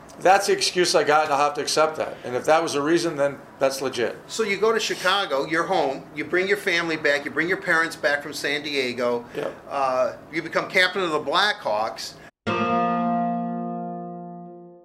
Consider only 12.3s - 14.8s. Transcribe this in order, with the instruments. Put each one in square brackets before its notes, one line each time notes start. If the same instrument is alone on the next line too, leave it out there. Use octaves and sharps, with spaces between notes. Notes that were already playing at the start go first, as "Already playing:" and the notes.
[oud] F3 A#3